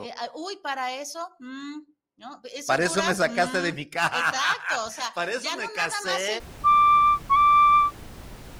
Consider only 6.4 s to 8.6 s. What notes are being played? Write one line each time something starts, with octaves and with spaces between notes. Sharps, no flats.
D6
C#6
D6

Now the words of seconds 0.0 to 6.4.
Eh, ah, uy, para eso, mm, ¿no? Para eso me sacaste de mm, mi casa. Exacto, o sea, Para eso ya me no nada más casé.